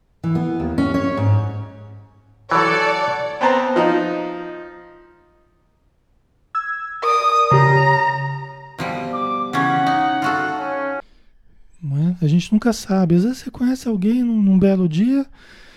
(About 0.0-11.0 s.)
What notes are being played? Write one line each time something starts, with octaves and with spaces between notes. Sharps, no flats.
E3
B3
D#2
C#4
C#5
G#2
E3 F#3 A4 C#5 D5 F#5
B3 C4 C5 A5 A#5
F3 D#4
E6 G#6
A#4 D5 D#6
C#3 G4 A#5
B2 F3 G3
D6
C#3 E3 C#4 F#5
D#4
F4 F#4 A4
C#4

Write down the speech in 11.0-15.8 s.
É? A gente nunca sabe. Às vezes você conhece alguém num, num, belo dia,